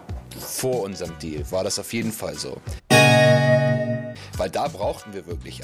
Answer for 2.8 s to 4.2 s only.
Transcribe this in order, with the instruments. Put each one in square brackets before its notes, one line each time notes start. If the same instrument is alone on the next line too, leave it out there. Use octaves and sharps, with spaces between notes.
[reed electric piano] A#2 A#3 [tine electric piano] C#3 [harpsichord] F#4 A#4 G#5 [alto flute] D#5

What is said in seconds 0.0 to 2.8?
vor unserem Deal war das auf jeden Fall so.